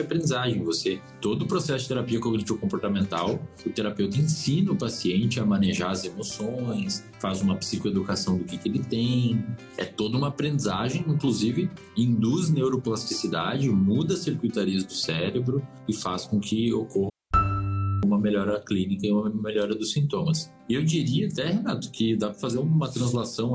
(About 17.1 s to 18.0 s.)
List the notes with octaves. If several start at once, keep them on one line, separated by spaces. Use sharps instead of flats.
G2 E6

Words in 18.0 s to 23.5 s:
uma melhora clínica e uma melhora dos sintomas. E eu diria até, Renato, que dá para fazer uma translação